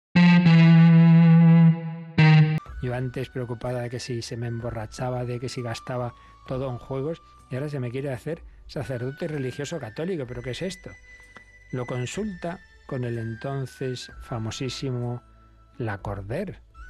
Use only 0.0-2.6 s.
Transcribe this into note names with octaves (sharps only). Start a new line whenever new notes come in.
F3
E3
D#3